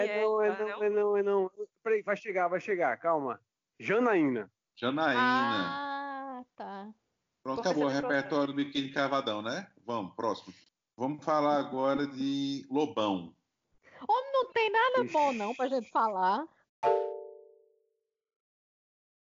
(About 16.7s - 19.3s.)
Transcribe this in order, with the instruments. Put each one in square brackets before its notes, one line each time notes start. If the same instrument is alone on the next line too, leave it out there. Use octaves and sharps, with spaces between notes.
[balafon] G4 A4 A#4 D5 F5 A5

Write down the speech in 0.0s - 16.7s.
É não, é não, é não, é não. Peraí, vai chegar, vai chegar, calma. Janaína. Janaína. Ah, tá. Pronto, Porque acabou o não repertório do Biquíni Cavadão, né? Vamos, próximo. Vamos falar agora de Lobão. Homem, não tem nada Ixi. bom não pra gente falar.